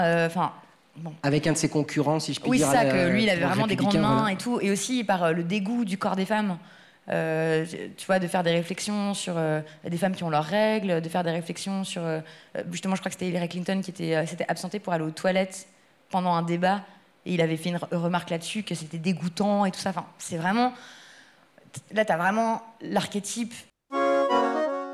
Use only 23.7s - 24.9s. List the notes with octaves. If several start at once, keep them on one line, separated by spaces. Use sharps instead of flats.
C#4 F4 G#4 C#5 C#6
A#3 C#4 F#4 B4 B5
C#4 C#5
D#4 D#5
C#4 F#4 C#5